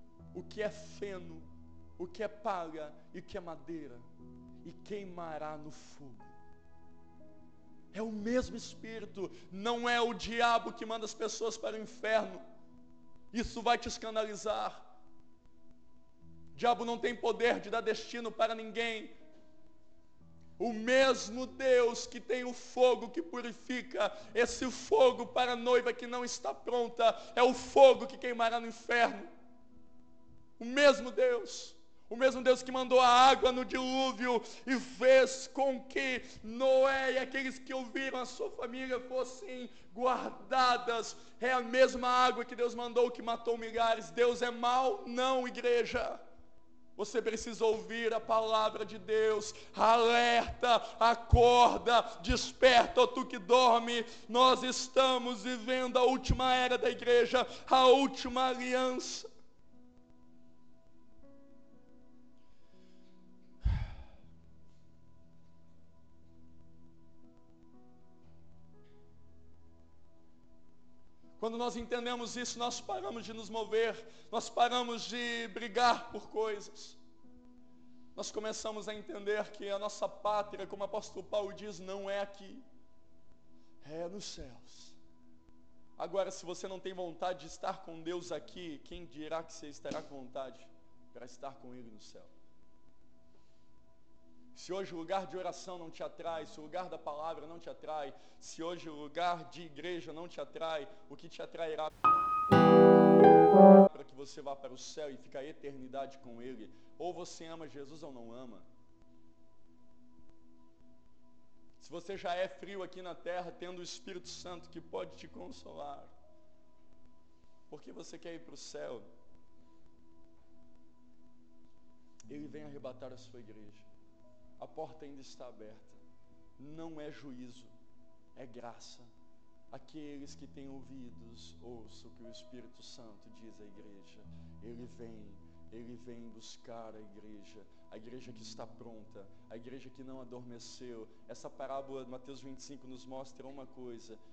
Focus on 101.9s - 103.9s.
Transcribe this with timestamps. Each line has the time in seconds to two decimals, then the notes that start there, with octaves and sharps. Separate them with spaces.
102.04 D#6
102.52 E3 G3 B3 G4
103.19 G#4 G5
103.53 F#3 G3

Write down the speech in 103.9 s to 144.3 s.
para que você vá para o céu e fique a eternidade com Ele? Ou você ama Jesus ou não ama? Se você já é frio aqui na terra, tendo o Espírito Santo que pode te consolar, por que você quer ir para o céu? Ele vem arrebatar a sua igreja. A porta ainda está aberta não é juízo, é graça. Aqueles que têm ouvidos, ouçam o que o Espírito Santo diz à igreja. Ele vem, ele vem buscar a igreja, a igreja que está pronta, a igreja que não adormeceu. Essa parábola de Mateus 25 nos mostra uma coisa: